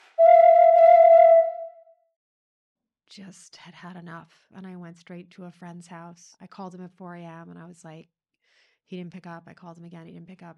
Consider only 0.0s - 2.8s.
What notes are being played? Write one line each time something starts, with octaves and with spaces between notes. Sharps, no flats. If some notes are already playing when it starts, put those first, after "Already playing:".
E5
F5
E5
F5
E5
F5
E5
F5
E5
F5
E5
F5
E5
F5
E5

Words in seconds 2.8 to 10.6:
just had had enough and I went straight to a friend's house. I called him at 4 a.m. and I was like, He didn't pick up. I called him again. He didn't pick up.